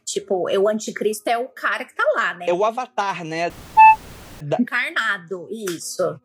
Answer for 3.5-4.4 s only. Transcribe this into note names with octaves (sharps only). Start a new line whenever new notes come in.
A5